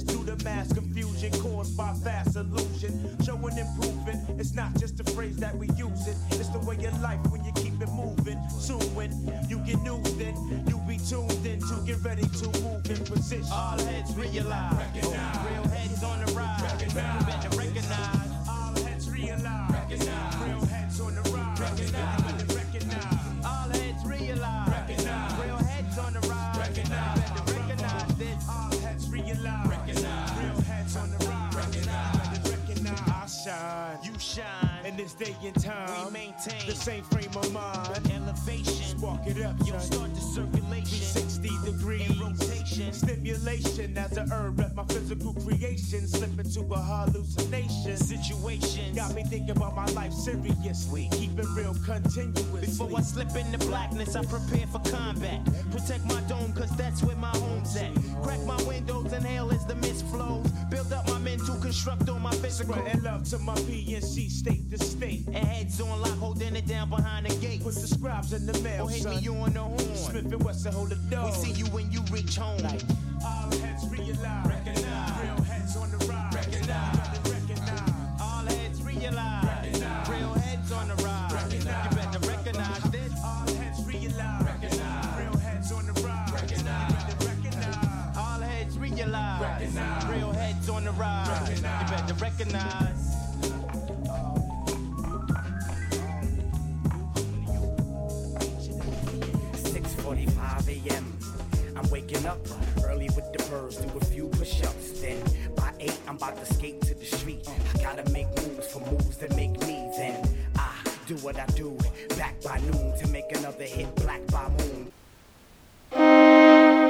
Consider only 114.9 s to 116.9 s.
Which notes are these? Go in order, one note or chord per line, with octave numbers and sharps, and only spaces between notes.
C4 D#4